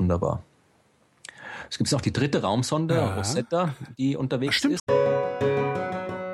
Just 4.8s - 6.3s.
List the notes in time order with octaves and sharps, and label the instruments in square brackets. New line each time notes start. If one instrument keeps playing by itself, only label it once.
[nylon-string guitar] C#3 [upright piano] B4 C#5
[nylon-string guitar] B3
F#3
C#3
B3
F#3
F#3
F#3